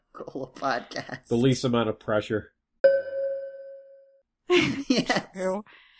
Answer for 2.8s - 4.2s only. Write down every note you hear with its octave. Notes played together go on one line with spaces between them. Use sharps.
C#5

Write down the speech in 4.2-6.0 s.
yes. True.